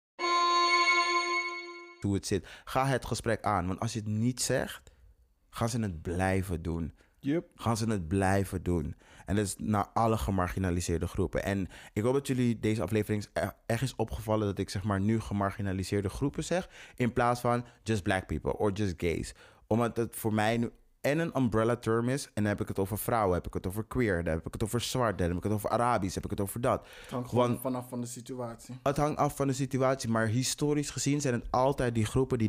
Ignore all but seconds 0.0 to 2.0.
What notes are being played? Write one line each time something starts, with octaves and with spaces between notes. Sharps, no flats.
F4 C#7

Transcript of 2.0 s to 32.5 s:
hoe het zit. Ga het gesprek aan, want als je het niet zegt, gaan ze het blijven doen. Yup. Gaan ze het blijven doen. En dat is naar alle gemarginaliseerde groepen. En ik hoop dat jullie deze aflevering e- echt is opgevallen dat ik zeg maar nu gemarginaliseerde groepen zeg, in plaats van just black people or just gays. Omdat het voor mij nu en een umbrella term is. En dan heb ik het over vrouwen, heb ik het over queer, dan heb ik het over zwart, dan heb ik het over Arabisch, heb ik het over dat. Het hangt gewoon Want- vanaf van de situatie. Het hangt af van de situatie, maar historisch gezien zijn het altijd die groepen die